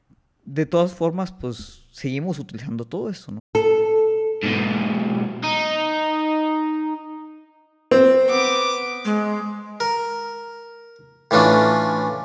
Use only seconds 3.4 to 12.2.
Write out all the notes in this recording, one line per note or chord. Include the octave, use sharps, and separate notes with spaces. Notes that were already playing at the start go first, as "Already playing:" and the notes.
A4
G#2 B2
D#4
C4
B3 D6
G#3
A#4
A2 E3 C#4 D4 F4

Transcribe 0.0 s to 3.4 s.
De todas formas, pues seguimos utilizando todo eso, ¿no?